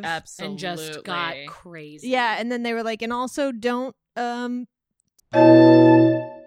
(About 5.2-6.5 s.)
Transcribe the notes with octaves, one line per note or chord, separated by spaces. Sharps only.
B2 E4 C#5 D#5 A5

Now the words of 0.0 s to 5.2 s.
Absolutely. And just got crazy. yeah and then they were like and also don't um